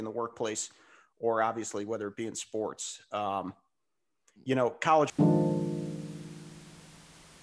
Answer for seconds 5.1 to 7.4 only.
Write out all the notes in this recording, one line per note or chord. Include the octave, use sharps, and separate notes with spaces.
D#3 F3 G#3 D4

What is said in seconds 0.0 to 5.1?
in the workplace or obviously whether it be in sports. Um, you know, college